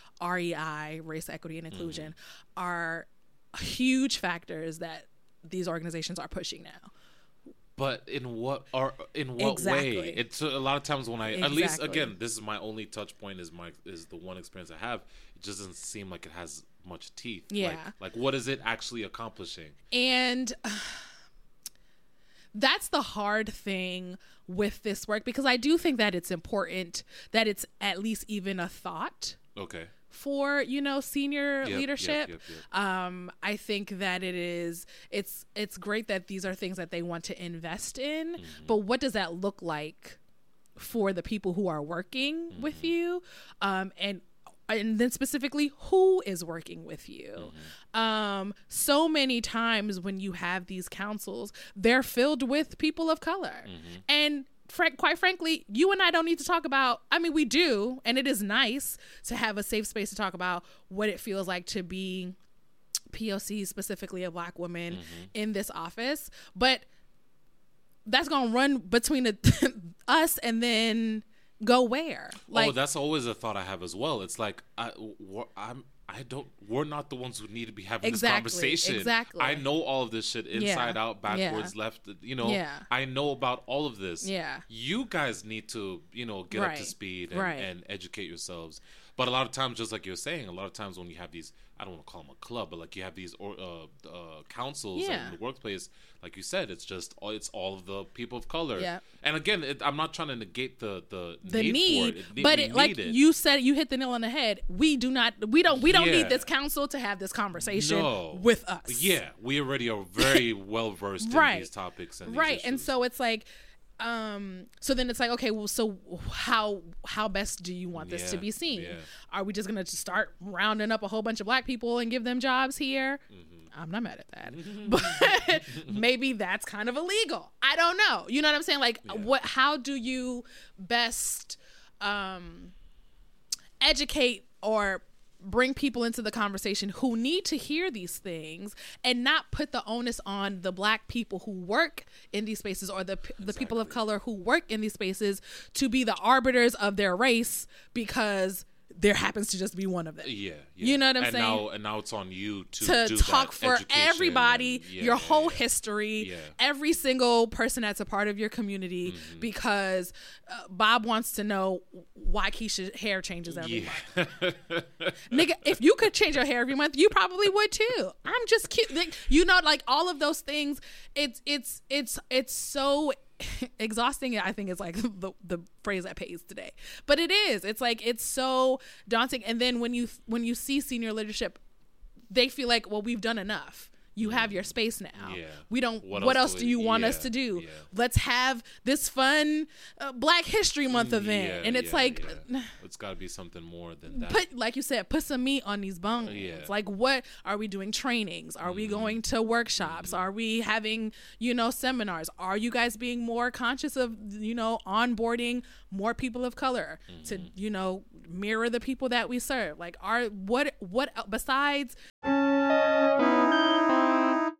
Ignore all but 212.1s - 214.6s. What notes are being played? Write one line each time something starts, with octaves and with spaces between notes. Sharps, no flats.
C#4 A5
D#5
B3 D#4 E4
G6
C4